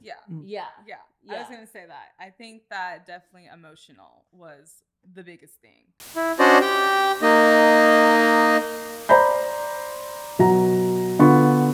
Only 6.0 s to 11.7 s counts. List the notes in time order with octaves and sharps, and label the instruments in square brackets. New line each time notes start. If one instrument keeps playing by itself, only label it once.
[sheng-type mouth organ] E4
C#4 D4 F#4 C5 D5 D#5
G4 G5
A#3 D#4 D#5
[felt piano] C5 D5 A#5 B5 G6
B2 F#3 F#4 A#5
D3 B3 F4 C#6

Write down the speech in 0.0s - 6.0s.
Yeah. Mm. Yeah. Yeah. yeah. I was gonna say that. I think that definitely emotional was the biggest thing.